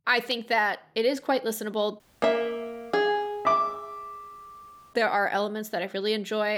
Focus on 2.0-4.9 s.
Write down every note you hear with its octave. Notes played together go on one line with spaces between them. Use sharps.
A#3 E5
G#4
E5 D6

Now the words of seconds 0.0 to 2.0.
I think that it is quite listenable.